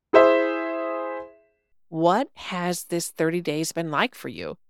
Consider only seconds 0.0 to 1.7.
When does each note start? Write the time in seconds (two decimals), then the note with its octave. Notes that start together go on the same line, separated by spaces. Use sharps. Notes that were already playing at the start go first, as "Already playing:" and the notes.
0.13 E4 G#4 C5 E5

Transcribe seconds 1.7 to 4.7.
What has this 30 days been like for you?